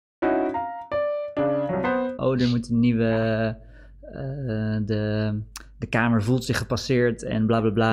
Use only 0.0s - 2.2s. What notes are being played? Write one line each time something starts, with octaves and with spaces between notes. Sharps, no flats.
C#4 D#4 E4 F#4
F5 A#5
D5
C#3 D4
C2 F#3
B3 C5